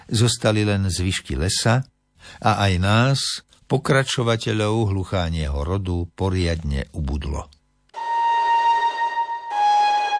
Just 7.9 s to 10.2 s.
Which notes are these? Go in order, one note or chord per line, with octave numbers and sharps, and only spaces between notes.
A#5
G#5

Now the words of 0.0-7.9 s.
zostali len zvyšky lesa a aj nás, pokračovateľov hluchánieho rodu poriadne ubudlo.